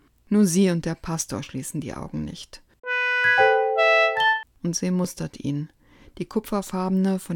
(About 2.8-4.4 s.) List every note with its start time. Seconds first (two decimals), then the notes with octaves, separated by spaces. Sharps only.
2.86 B4
3.24 G#6 B6
3.38 A4 C5 G5
3.78 E5
4.17 A5 A6 G7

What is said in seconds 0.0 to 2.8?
Nur sie und der Pastor schließen die Augen nicht.